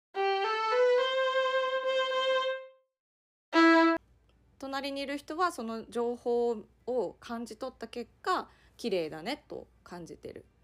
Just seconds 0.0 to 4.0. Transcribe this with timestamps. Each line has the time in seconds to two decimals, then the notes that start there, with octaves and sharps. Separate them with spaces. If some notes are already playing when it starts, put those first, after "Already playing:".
0.15 G4
0.44 A4
0.72 B4
1.01 C5
1.85 C5
2.13 C5
3.54 E4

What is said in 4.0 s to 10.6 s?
隣にいる人はその情報を感じ取った結果綺麗だねと感じてる